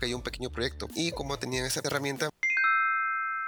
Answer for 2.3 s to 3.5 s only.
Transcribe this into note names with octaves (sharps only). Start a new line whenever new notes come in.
C7
D#7
G6
E6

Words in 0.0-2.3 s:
cayó un pequeño proyecto. Y como tenían esa herramienta,